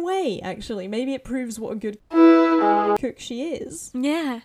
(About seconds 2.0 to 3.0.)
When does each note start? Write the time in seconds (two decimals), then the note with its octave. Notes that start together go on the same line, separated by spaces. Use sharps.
2.13 E4 B4
2.61 G#3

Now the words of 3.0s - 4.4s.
cook she is. Yeah.